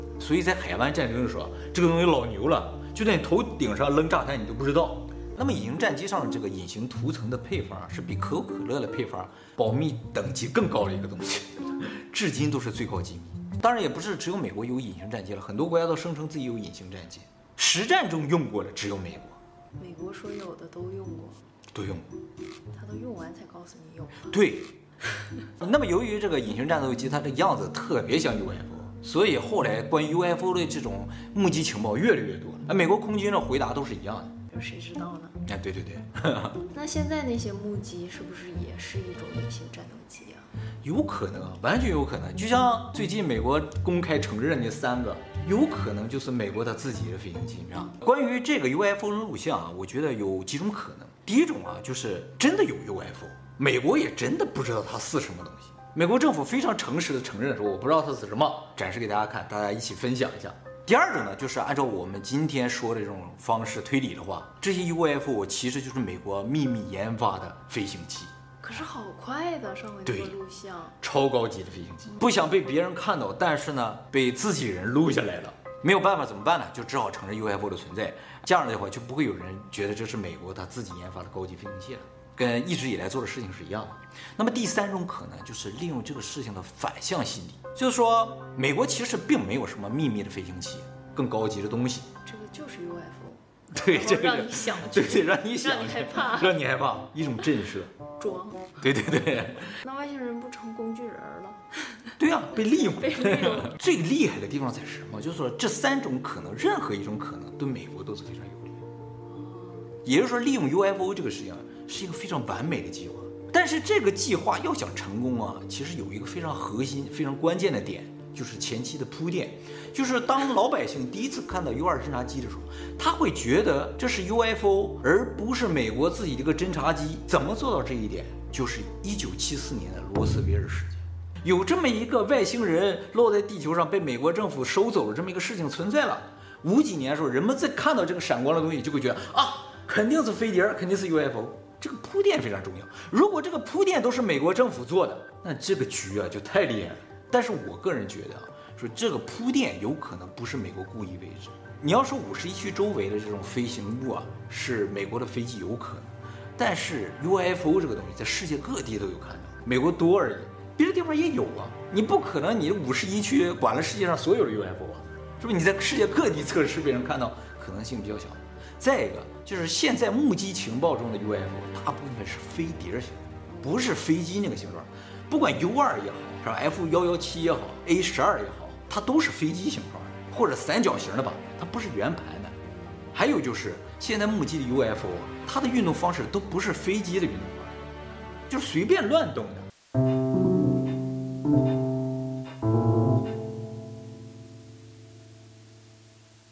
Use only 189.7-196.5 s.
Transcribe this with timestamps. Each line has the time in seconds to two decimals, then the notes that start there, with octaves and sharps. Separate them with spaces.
189.94 C3
190.34 F#3
190.44 F#3
190.53 D3
190.63 C3
191.45 D3
191.53 C3
192.62 A2
192.73 A#2
192.83 A2
192.93 A#2
193.03 C3
193.12 A3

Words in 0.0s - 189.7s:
所以在海湾战争的时候，这个东西老牛了，就在你头顶上扔炸弹，你都不知道。那么隐形战机上的这个隐形涂层的配方啊是比可口可乐的配方保密等级更高的一个东西，至今都是最高机密。当然也不是只有美国有隐形战机了，很多国家都声称自己有隐形战机。实战中用过的只有美国。美国说有的都用过，都用过。他都用完才告诉你有。对。那么由于这个隐形战斗机它的样子特别像 UFO，所以后来关于 UFO 的这种目击情报越来越多。而美国空军的回答都是一样的。就谁知道呢？哎，对对对。那现在那些目击是不是也是一种隐形战斗机啊？有可能啊，完全有可能。就像最近美国公开承认的那三个，有可能就是美国他自己的飞行器，是吧？关于这个 UFO 的录像啊，我觉得有几种可能。第一种啊，就是真的有 UFO，美国也真的不知道它是什么东西。美国政府非常诚实的承认说，我不知道它是什么，展示给大家看，大家一起分享一下。第二种呢，就是按照我们今天说的这种方式推理的话，这些 UFO 其实就是美国秘密研发的飞行器。可是好快的，上回那个录像，超高级的飞行器，不想被别人看到，但是呢，被自己人录下来了，没有办法怎么办呢？就只好承认 UFO 的存在。这样的话，就不会有人觉得这是美国他自己研发的高级飞行器了。跟一直以来做的事情是一样的。那么第三种可能就是利用这个事情的反向心理，就是说美国其实并没有什么秘密的飞行器，更高级的东西。这个就是 UFO，对，这个让你想，对对，让你想，让你害怕，让你害怕，一种震慑，装，对对对。那外星人不成工具人了？对啊， 被利用。被利用。最厉害的地方在什么？就是说这三种可能，任何一种可能对美国都是非常有利。也就是说，利用 UFO 这个事情。是一个非常完美的计划，但是这个计划要想成功啊，其实有一个非常核心、非常关键的点，就是前期的铺垫。就是当老百姓第一次看到 U 二侦察机的时候，他会觉得这是 UFO，而不是美国自己的一个侦察机。怎么做到这一点？就是一九七四年的罗斯威尔事件，有这么一个外星人落在地球上被美国政府收走了这么一个事情存在了。五几年的时候，人们在看到这个闪光的东西，就会觉得啊，肯定是飞碟，肯定是 UFO。这个铺垫非常重要。如果这个铺垫都是美国政府做的，那这个局啊就太厉害了。但是我个人觉得啊，说这个铺垫有可能不是美国故意为之。你要说五十一区周围的这种飞行物啊，是美国的飞机有可能，但是 UFO 这个东西在世界各地都有看到，美国多而已，别的地方也有啊。你不可能你五十一区管了世界上所有的 UFO 啊，是不是？你在世界各地测试被人看到可能性比较小。再一个就是现在目击情报中的 UFO，大部分是飞碟型，不是飞机那个形状。不管 U 二也好，是吧？F 幺幺七也好，A 十二也好，它都是飞机形状 或者三角形的吧？它不是圆盘的。还有就是现在目击的 UFO，它的运动方式都不是飞机的运动方式，就是随便乱动的。